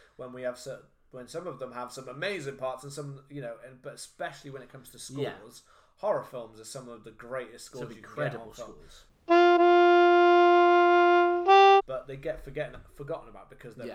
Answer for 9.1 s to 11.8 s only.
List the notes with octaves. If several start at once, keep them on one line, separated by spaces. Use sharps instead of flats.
F4
F4
G4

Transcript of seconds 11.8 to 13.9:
But they get forgotten forgotten about because they're Yeah.